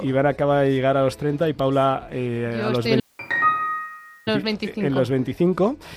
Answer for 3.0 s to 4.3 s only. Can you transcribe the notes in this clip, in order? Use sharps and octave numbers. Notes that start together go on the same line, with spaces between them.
D7
A#6
D#6